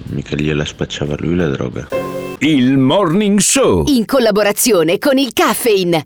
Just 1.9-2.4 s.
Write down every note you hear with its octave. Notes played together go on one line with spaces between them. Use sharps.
C#3 F#3 C#4 F#4 C5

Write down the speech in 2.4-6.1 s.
Il Morning Show. In collaborazione con il Caffeine.